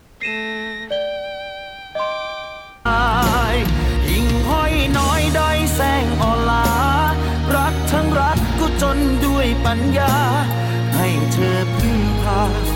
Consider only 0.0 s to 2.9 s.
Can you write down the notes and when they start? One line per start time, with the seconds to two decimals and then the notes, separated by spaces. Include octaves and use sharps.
0.21 A3 A#6 C7 D#7 E7
0.91 D5 G5 G7
1.95 D#5 G5 C6 D6